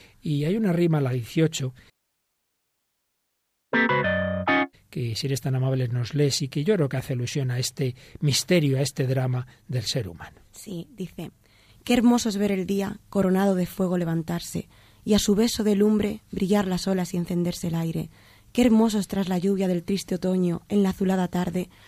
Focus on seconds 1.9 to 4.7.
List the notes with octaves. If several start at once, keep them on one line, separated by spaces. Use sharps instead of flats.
A#3 C4 G4 A4 B4
C#2 F#4 B4 C5 B5
F#2 D5 D#5
C#4 D#4 F4 D#5 F#5 G#5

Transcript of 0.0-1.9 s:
Y hay una rima, la 18,